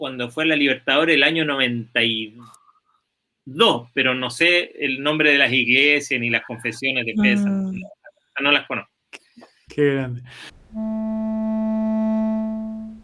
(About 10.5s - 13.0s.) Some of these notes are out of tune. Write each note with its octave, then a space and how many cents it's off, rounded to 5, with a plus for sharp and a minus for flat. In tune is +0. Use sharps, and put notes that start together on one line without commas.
A3 -5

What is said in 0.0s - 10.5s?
cuando fue a la Libertadores el año 92, pero no sé el nombre de las iglesias ni las confesiones de fe. Mm. No, las conozco. Qué grande.